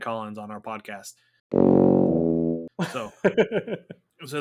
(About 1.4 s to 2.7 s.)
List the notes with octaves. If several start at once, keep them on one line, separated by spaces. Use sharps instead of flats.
F#1
E2